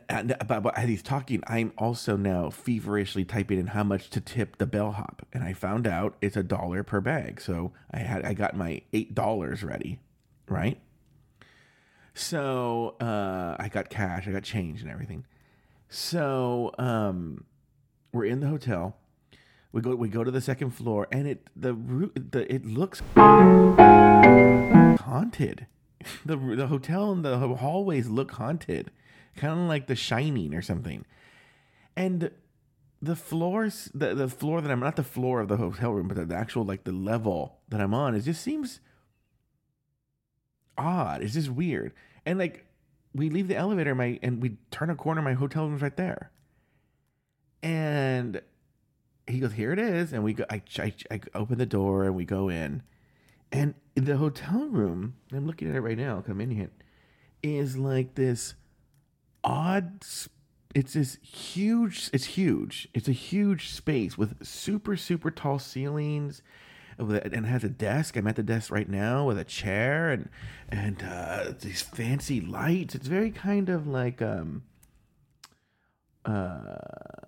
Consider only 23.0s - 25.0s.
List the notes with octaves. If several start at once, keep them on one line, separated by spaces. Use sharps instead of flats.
C#2 A4 G#5 C6 D#6
F#3 A4
G#2 F4 F#5 G#5
B2 G4 B4 D5 C7
E3 A#3